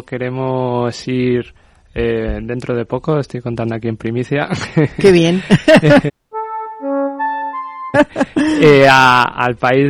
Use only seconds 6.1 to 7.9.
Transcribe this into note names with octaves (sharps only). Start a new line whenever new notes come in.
A4
C#4
A5
C6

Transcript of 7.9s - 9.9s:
eh, al país